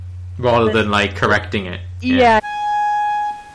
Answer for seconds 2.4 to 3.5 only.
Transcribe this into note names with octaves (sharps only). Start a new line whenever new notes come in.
G#5